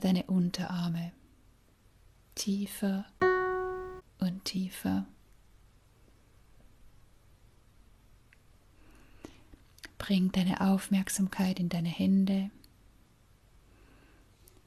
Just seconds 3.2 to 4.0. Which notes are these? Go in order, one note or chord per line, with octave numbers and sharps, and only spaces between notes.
F#4